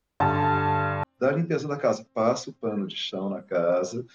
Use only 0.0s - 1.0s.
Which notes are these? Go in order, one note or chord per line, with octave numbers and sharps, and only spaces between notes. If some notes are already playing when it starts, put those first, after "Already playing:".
G2 D3 A5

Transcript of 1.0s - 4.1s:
da limpeza da casa. Passo o pano de chão na casa,